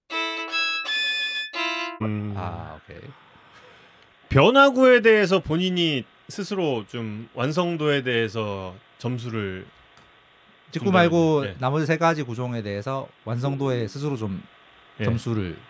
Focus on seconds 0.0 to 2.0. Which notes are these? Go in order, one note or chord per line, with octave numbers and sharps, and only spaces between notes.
E4 A4
E6 G#6
A6 D#7
E4 F4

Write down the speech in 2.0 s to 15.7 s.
것 같아요. 음. 아, 오케이. 변화구에 대해서 본인이 스스로 좀 완성도에 대해서 점수를 직구 말고 네. 나머지 세 가지 구종에 대해서 완성도에 스스로 좀 예. 점수를